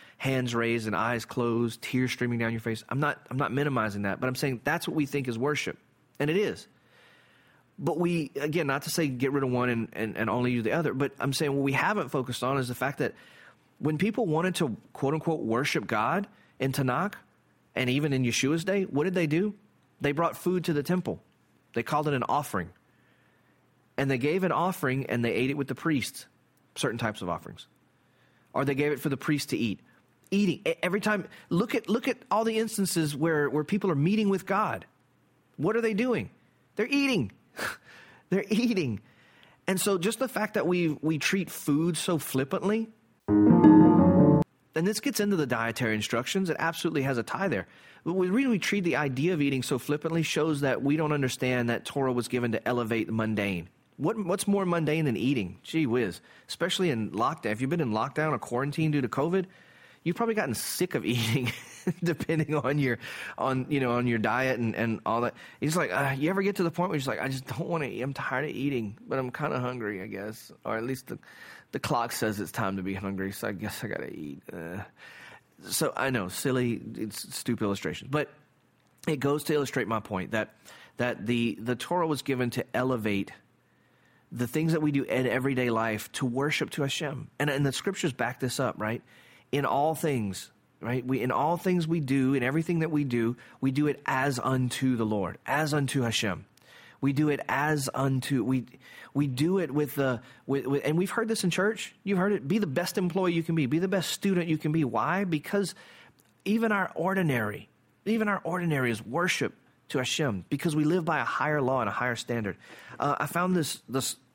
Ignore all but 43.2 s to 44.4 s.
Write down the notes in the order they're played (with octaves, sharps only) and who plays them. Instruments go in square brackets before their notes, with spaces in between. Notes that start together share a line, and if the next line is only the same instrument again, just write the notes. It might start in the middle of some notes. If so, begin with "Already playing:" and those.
[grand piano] G#2
F3 A#3
[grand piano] G#2 [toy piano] D#4
[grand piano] F3 A#3
F#2
D3 F3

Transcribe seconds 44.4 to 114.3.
and this gets into the dietary instructions, it absolutely has a tie there. But we treat the idea of eating so flippantly shows that we don't understand that Torah was given to elevate the mundane. What, what's more mundane than eating? Gee whiz. Especially in lockdown. If you've been in lockdown or quarantine due to COVID, you've probably gotten sick of eating, depending on your on you know on your diet and, and all that. It's like uh, you ever get to the point where you're just like, I just don't want to eat. I'm tired of eating, but I'm kind of hungry, I guess, or at least the the clock says it's time to be hungry, so I guess I gotta eat. Uh, so I know, silly, it's stupid illustrations but it goes to illustrate my point that that the the Torah was given to elevate the things that we do in everyday life to worship to Hashem. And, and the scriptures back this up, right? In all things, right? We, in all things we do, in everything that we do, we do it as unto the Lord, as unto Hashem. We do it as unto we we do it with the with, with, and we've heard this in church. You've heard it. Be the best employee you can be. Be the best student you can be. Why? Because even our ordinary, even our ordinary is worship to Hashem because we live by a higher law and a higher standard. Uh, I found this this